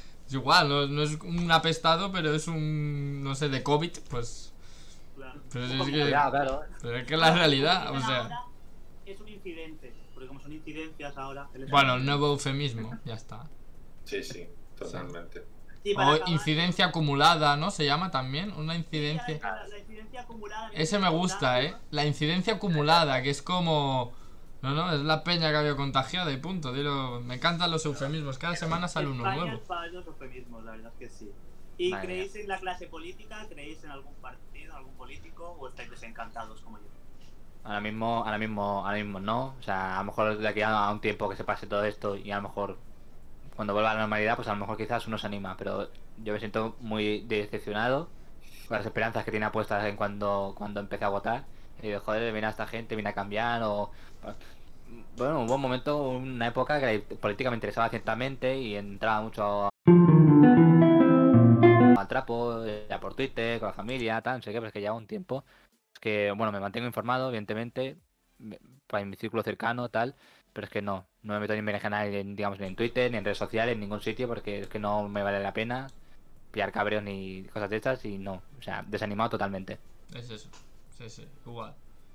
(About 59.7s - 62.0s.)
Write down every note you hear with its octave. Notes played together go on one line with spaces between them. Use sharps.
F3
D#3
D3
B3
E3
E4
C4
A#2
F4
B3